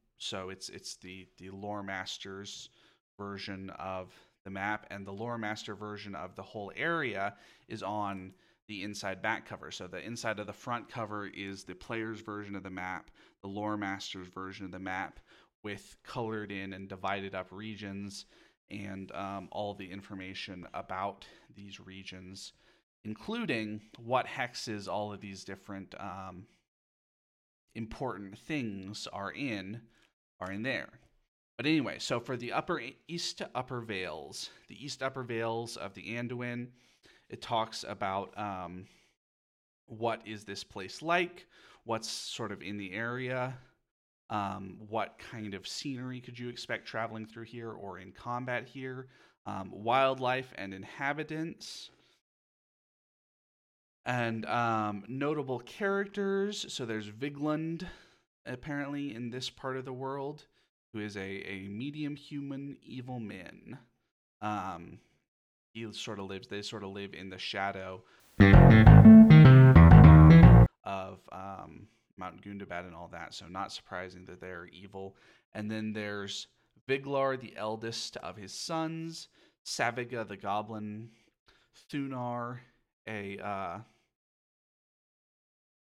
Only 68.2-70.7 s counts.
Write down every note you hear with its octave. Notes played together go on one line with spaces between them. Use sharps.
G2
F1
A2
G#1
A3
D#3
C3
E2
G#1
D#2
E3
A#1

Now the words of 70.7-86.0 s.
of um, Mount Gundabad and all that. So not surprising that they're evil. And then there's Viglar, the eldest of his sons, Saviga the goblin, Thunar, a uh,